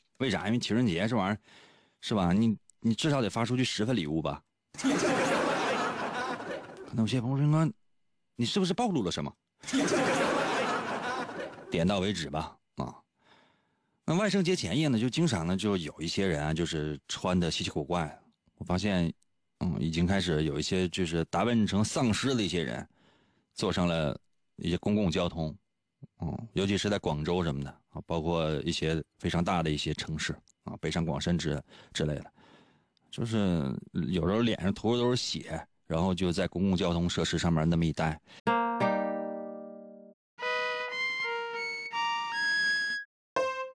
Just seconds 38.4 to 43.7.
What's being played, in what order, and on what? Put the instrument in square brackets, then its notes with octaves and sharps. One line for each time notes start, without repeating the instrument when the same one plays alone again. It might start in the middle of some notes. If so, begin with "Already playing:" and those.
[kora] A#3 C5
G3 D#4 G4
[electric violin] B4 D#5
C6
A#4
C#7
A#5 D6
G#6
[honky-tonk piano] C5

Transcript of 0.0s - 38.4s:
为啥？因为情人节这玩意儿，是吧？你你至少得发出去十份礼物吧。那有些朋友说，你是不是暴露了什么？点到为止吧，啊。那万圣节前夜呢，就经常呢，就有一些人啊，就是穿的稀奇古怪。我发现，嗯，已经开始有一些就是打扮成丧尸的一些人，坐上了一些公共交通，嗯，尤其是在广州什么的啊，包括一些非常大的一些城市啊，北上广深之之类的，就是有时候脸上涂的都是血，然后就在公共交通设施上面那么一待，